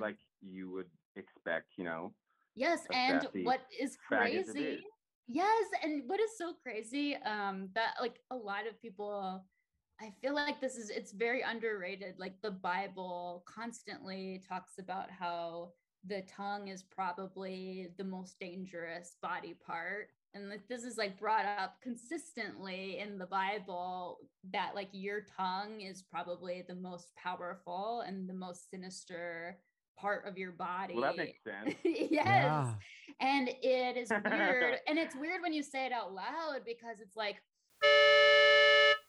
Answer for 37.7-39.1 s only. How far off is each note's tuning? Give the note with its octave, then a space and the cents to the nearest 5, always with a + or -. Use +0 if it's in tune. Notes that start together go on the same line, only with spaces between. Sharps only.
A4 -35 D5 -20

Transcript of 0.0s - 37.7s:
like you would expect, you know. Yes, and what is fag as it crazy? is. Yes, and what is so crazy? Um, that like a lot of people, I feel like this is it's very underrated. Like the Bible constantly talks about how the tongue is probably the most dangerous body part. And like this is like brought up consistently in the Bible that like your tongue is probably the most powerful and the most sinister part of your body. Well, that makes sense. yes. Yeah. And it is weird. and it's weird when you say it out loud because it's like